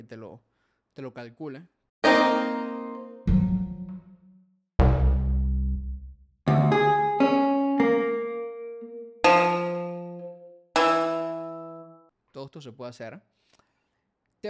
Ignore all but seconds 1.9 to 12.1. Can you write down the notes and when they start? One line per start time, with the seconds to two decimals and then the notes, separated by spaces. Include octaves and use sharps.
2.04 A#3 C4 D#4 A#4
3.27 F3 F#3
4.79 C2
6.48 D2
6.72 G#4
7.20 C#4
7.80 A#3
9.24 F3
10.76 E3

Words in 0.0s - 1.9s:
te lo, te lo calcule.